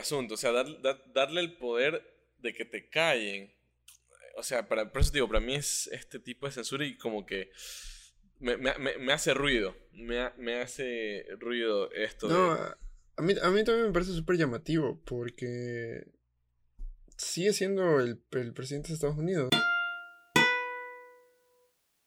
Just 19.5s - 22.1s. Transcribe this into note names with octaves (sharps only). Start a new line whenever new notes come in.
F5
B4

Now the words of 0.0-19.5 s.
asunto, o sea, darle el poder de que te callen. O sea, para, por eso digo, para mí es este tipo de censura y como que me, me, me hace ruido. Me, me, hace ruido esto. No, a, mí, a mí también me parece súper llamativo porque sigue siendo el, el, presidente de Estados Unidos.